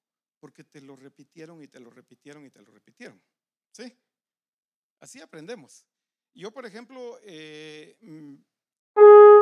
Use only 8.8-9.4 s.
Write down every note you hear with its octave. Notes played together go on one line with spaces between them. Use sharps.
G#4